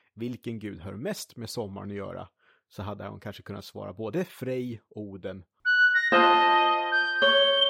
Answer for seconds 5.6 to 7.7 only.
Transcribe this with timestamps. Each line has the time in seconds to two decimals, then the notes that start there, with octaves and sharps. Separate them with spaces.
5.65 F#6
5.94 A#6
6.12 F4 C5 D#5 A5
6.92 G6
7.22 C#5 G7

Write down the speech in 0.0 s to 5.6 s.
vilken gud hör mest med sommaren att göra så hade hon kanske kunnat svara både Frej, Oden